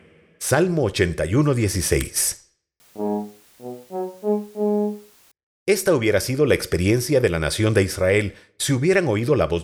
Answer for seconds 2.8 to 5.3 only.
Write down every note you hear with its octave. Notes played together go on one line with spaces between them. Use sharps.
G#2
B2
F#3
G#3
G#3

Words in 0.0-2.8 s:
Salmo 81, 16.